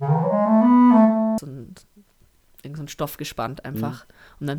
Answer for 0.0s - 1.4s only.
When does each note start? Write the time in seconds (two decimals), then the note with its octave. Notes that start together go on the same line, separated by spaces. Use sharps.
0.01 C#3
0.09 D#3
0.16 E3
0.24 F#3
0.31 G#3
0.46 A3
0.61 B3
0.91 A3
1.07 A3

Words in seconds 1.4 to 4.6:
so ein irgend so ein Stoff gespannt einfach. Mhm. Und dann